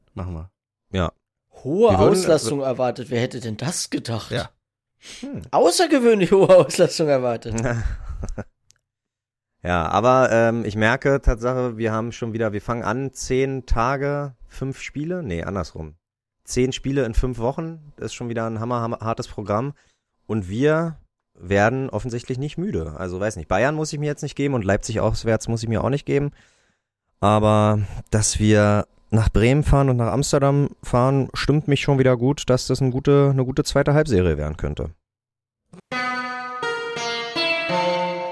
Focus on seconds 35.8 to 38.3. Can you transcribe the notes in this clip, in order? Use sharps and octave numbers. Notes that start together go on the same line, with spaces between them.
B3
A#4
A#3
E4
F3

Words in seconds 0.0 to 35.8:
Machen wir. Ja. Hohe würden- Auslastung erwartet. Wer hätte denn das gedacht? Ja. Hm. Außergewöhnlich hohe Auslastung erwartet. ja, aber ähm, ich merke Tatsache, wir haben schon wieder, wir fangen an, zehn Tage, fünf Spiele. Nee, andersrum. Zehn Spiele in fünf Wochen. Ist schon wieder ein hammer, hammer hartes Programm. Und wir werden offensichtlich nicht müde. Also weiß nicht, Bayern muss ich mir jetzt nicht geben und Leipzig auswärts muss ich mir auch nicht geben. Aber dass wir nach Bremen fahren und nach Amsterdam fahren, stimmt mich schon wieder gut, dass das eine gute, eine gute zweite Halbserie werden könnte.